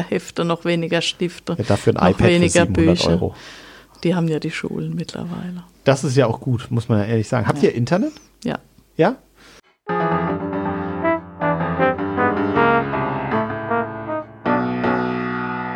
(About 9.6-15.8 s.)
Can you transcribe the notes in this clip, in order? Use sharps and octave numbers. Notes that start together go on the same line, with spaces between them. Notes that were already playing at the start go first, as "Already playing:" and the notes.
F3 G#4
E3
F2 F3
G2 G3
G2 G3
G2 G3
F2 F3
E4
E2 E3 D4
F2 F3
G2 G3 C4
G2 G3
G#2 G#3 B3
G2 G3
C#2 C#3 A#3
C2 C3
A2 A3
A2
A#3
D#4
B1 B2 D4
B1 B2 C#4